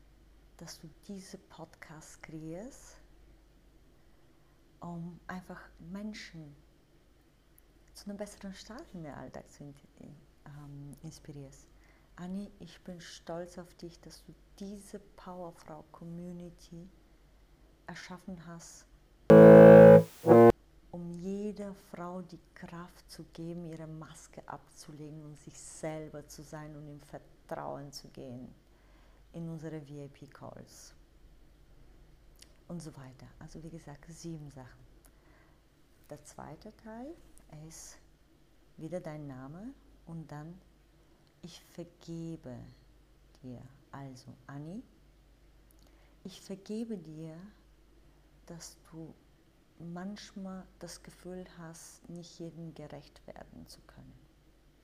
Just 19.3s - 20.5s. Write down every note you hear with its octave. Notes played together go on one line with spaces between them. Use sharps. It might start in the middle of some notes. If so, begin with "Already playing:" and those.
Already playing: A2 E3
A#2 E3 F#3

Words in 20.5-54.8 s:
um jeder Frau die Kraft zu geben, ihre Maske abzulegen und sich selber zu sein und im Vertrauen zu gehen in unsere VIP-Calls und so weiter. Also wie gesagt, sieben Sachen. Der zweite Teil ist wieder dein Name und dann ich vergebe dir. Also Anni, ich vergebe dir, dass du manchmal das Gefühl hast, nicht jedem gerecht werden zu können.